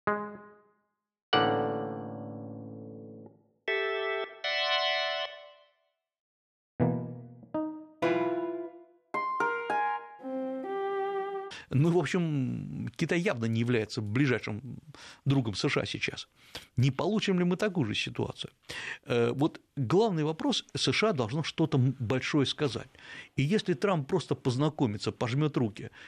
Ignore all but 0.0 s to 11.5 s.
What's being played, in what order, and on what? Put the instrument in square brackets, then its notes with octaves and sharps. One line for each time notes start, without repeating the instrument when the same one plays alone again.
[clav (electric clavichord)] G#3
A1 A2 D3 A#3 D5 F#5
[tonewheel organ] G4 A4 E5
D5 E5 F#5 C6
[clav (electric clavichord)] B2 E3 A#3
D#4
[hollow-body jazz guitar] E4 F4 B4
[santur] C6
A#4
G#5
[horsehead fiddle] C4
G4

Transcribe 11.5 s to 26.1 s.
ну, в общем, Китай явно не является ближайшим другом США сейчас. Не получим ли мы такую же ситуацию? Э, вот главный вопрос, США должно что-то большое сказать. И если Трамп просто познакомится, пожмет руки